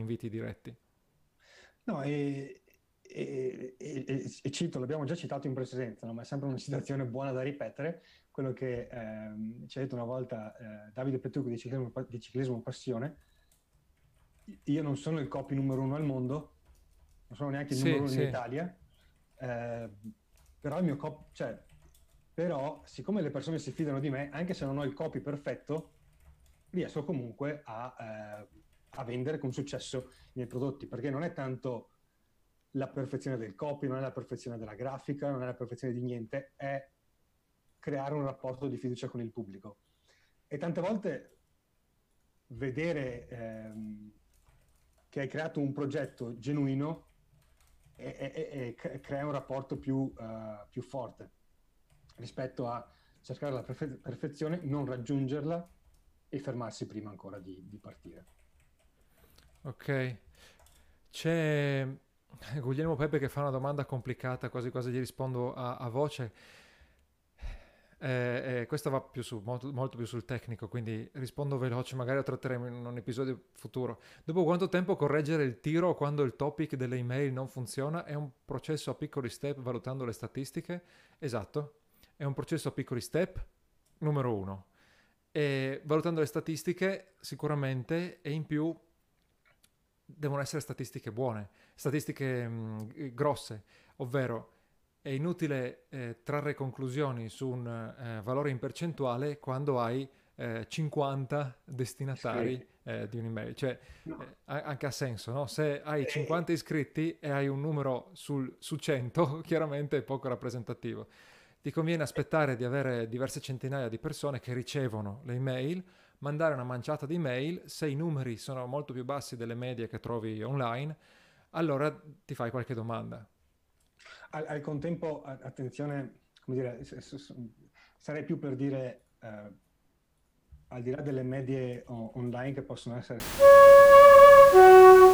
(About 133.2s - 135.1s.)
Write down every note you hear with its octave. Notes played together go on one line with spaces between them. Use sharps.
C#5
F#4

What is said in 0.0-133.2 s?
inviti diretti. No, e, e, e, e cito, l'abbiamo già citato in precedenza, no? ma è sempre una situazione buona da ripetere, quello che ehm, ci ha detto una volta eh, Davide Petrucco di ciclismo, di ciclismo Passione, io non sono il copy numero uno al mondo, non sono neanche il sì, numero uno sì. in Italia, eh, però il mio copy, cioè però siccome le persone si fidano di me, anche se non ho il copy perfetto, riesco comunque a, eh, a vendere con successo i miei prodotti, perché non è tanto la perfezione del copy, non è la perfezione della grafica, non è la perfezione di niente, è creare un rapporto di fiducia con il pubblico. E tante volte vedere ehm, che hai creato un progetto genuino e, e, e crea un rapporto più, uh, più, forte rispetto a cercare la perfe- perfezione, non raggiungerla e fermarsi prima ancora di, di partire. Ok, c'è Guglielmo Pepe che fa una domanda complicata, quasi quasi gli rispondo a, a voce. Eh, eh, questo va più su, molto, molto, più sul tecnico, quindi rispondo veloce, magari lo tratteremo in un episodio futuro. Dopo quanto tempo correggere il tiro quando il topic delle email non funziona? È un processo a piccoli step valutando le statistiche? Esatto, è un processo a piccoli step, numero uno. E valutando le statistiche sicuramente e in più devono essere statistiche buone, statistiche mh, grosse, ovvero è inutile eh, trarre conclusioni su un eh, valore in percentuale quando hai eh, 50 destinatari sì. Eh, di un'email, cioè no. Eh, anche ha senso, no? Se hai 50 eh. iscritti e hai un numero sul, su 100, chiaramente è poco rappresentativo. Ti conviene aspettare di avere diverse centinaia di persone che ricevono le email, mandare una manciata di email, se i numeri sono molto più bassi delle medie che trovi online, allora ti fai qualche domanda al, al contempo, attenzione, come dire, sarei più per dire, eh, al di là delle medie online che possono essere